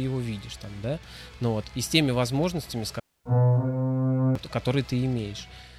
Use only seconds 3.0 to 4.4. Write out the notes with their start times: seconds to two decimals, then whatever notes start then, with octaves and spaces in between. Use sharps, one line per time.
3.27 B2
3.64 C3